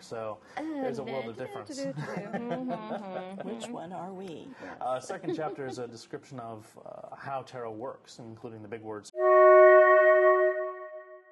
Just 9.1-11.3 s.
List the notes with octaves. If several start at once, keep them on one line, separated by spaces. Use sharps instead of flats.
F#4 D#5